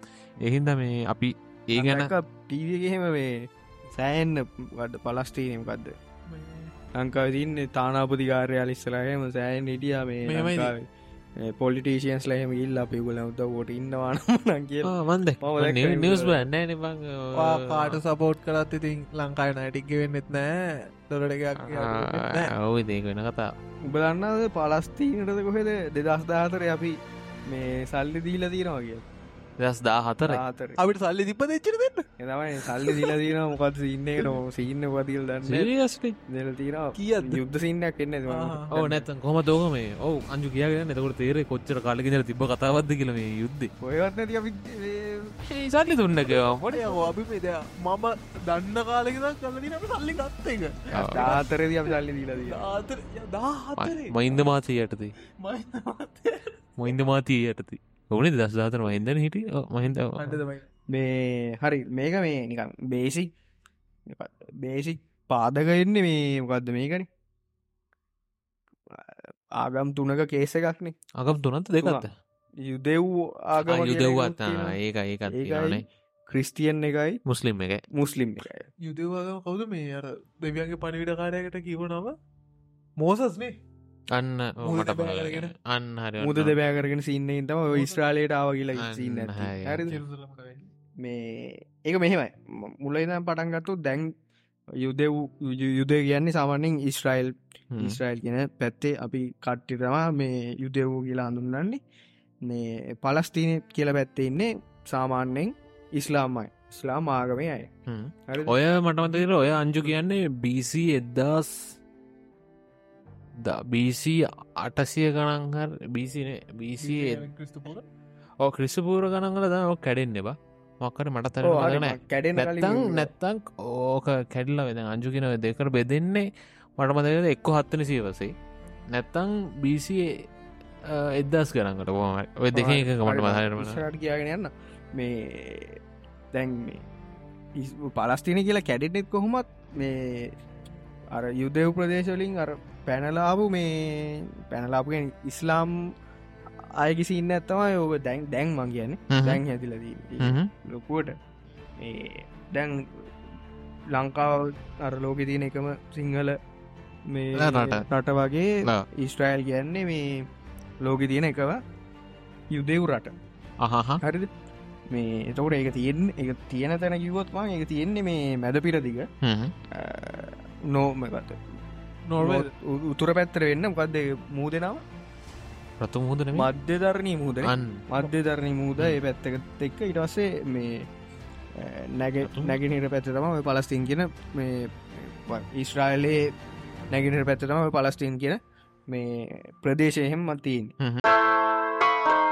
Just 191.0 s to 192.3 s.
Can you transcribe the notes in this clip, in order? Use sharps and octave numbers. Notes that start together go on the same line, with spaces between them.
A3 E4 C5
F5 B5 C#6 D#6
D#4 C5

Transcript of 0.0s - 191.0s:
එහින්ද මේ අපි ඒ ගැන ටීවගෙහෙම මේ සෑන්න වඩ පලස්ටීනයමකක්ද ලංකාවතින්න තානාපතිකාරය ලිස්සලහම සෑන් හිටිය මේ පොලිටේෂන්ස් ලහෙම ඉල්ල අපි ගුල උත ෝට ඉන්නවාන කිය මන්ද. මම දැක්ක නිවස් නිව්ස් බන්න කාට සපෝට් කරත් ඉතින් ලංකායි නයිටික්ග වෙන්නෙත් නෑ. දොරට එකක් ඔව ඒක වෙන කතා උබලන්නද පලස්තීනටද කොහෙද? දෙදස් දාතර අපි මේ සල්ලි දීල දීනවා කිය දස් දා හතර ආතර අපිට සල්ලි දිප දෙච්චර දෙන්න? එතමයි සල්ලි දීල දීන මොකත් සින්නකට සින්න පතිල් දන්න දෙල තිීන කීයද? යුද්ධ සින්නක් එන්න ඕ නැත්තන් කොම තෝක මේ? ඔව අංජු කියගෙන එතකට තේරේ කොච්චර කාලගෙදර තිබ කතාවත්ද කියල මේ යුද්ධ. ඔයවත් නැති අපි සල්ලි දුන්නක යකෝ අපි පෙද මම දන්න කාලෙකද කලදින අප සල්ලි ගත්ත එක. දාතරද අපි සල්ලි දීල දී ආතර දාහතරේ. මයින්ද මාතී යටති මොයින්ද මාතී යටති ඕනේ දස් දාතර මහින්දන හිටිය? මහින්ද මේ හරි මේක මේ නිකම් බේසික් බේසික් පාදකෙන්න මේ මොකක්ද මේකන? ආගම් තුනක කේස එකක්නේ අකම් තුනත් දෙකත්ත යුදෙව් ආගම යුදව්වත් ඒක ඒකත් ඒනේ ක්‍රිස්තියන් එකයි. මුස්ලිම් එක මුස්ලිම් එකයි. යුදවාගම කවුද මේ? අර දෙවියන්ගේ පණවිඩ කාරයකට කිවනව මෝසස්නේ අන්න මට බෑ බෑ. කරගෙන. අන්න හරි මුද දෙබෑකරගෙන සින්න තම ඉස්්‍රාලයට ආව කියලා සින්න මේ ඒක මෙහෙමයි. මුලයිදම් පටන්ගත්තු දැන් යුදෙව් යුදය කියන්නේ සාමාන්‍යෙන් ඉස්්‍රයිල් ඉස්්‍රයිල් කියන පැත්තේ අපි කට්ටිතමා මේ යුදෙව් කියලා හඳුන්නන්නේ මේ පලස්තිීන කියල පැත්තේ ඉන්නේ සාමාන්‍යෙන් ඉස්ලාම්මයි ඉස්ලාම් ආගමය අය. ඔය මටමතකර ඔය අංජු කියන්නේ BC එද්දාස් BC අටසිය ගණන්හර BCන BC ඕ ක්‍රිස්පූර ගණන්ගල ද ඔ කැඩෙන් එබා මක්කට මට තර න කැඩෙන නැත්තං නැත්තං ඕක කැඩල්ල වෙද අංජුකින දෙකර බෙදෙන්නේ මටමතකද එක්කො හත්තන සියවසේ. නැත්තං BC එදස් කරන්නට බෝම ඔය දෙක එක මට මහරම ට කියගෙන යන්න. මේ දැන් මේ පලස්තින කියලා කැඩෙටෙත් කොහොමත් මේ අර යුදෙව් ප්‍රදේශවලින් අර පැනලාපු මේ පැනලාපුගෙන් ඉස්ලාම් අයකිසි ඉන්න ඇත්තමයි ඔබ දැන් දැන් මං කියන්න. දැන් හ්ම්. ලොකුවට දැන් ලංකාව අර ලෝකෙ තියෙන එකම සිංහල මේ රට. වගේ. ඉස්ට්‍රයිල් කියන්නේ මේ ලෝකෙ තියෙන එකව යුදෙව් රට හරිද මේ එතකොට ඒක තියෙන් එක තියෙන තැන කිවොත්මා එක තියෙන්නේ මේ මැද පිරදික හ්ම්. නෝමගත නොර්වේ උතුර පැත්තර වෙන්න මොකක්ද මූදෙනාව? ප්‍රතු මුහදන මධ්‍ය ධරණී මූදන. අන් මධ්‍ය ධරණී මූද ඒ පැත්තක එක්ක. ඉටස්සේ මේ නැග රතු. නැගෙනට පැත්තතම ඔය පලස්තින් කියන මේ ඊස්ට්‍රයිලයේ නැගෙනට පැත්තතම ඔය පලස්ටීන් කියන මේ ප්‍රදේශයහෙම මතින්